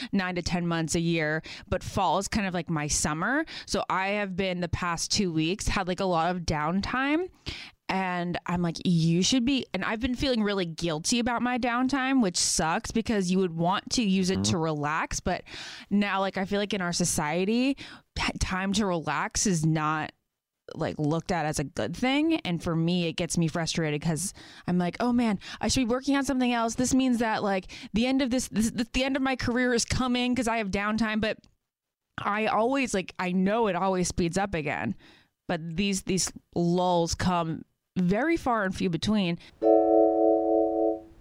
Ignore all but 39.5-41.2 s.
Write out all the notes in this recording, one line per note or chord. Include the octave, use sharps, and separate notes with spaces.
E4 A4 C#5 D5 E5 F#5